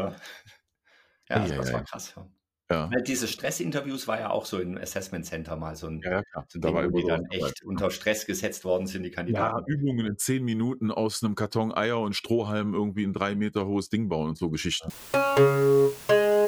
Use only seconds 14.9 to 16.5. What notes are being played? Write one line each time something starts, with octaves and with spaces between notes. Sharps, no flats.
C#4
C#3
G#3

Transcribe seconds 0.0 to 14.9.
ja. Ja, das, das war krass. Ja. Ja. Diese Stressinterviews war ja auch so im Assessment Center mal so ein, ja, klar. So ein Ding, wo die dann echt unter Stress gesetzt worden sind, die Kandidaten. Ja, Übungen in zehn Minuten aus einem Karton Eier und Strohhalm irgendwie ein drei Meter hohes Ding bauen und so Geschichten,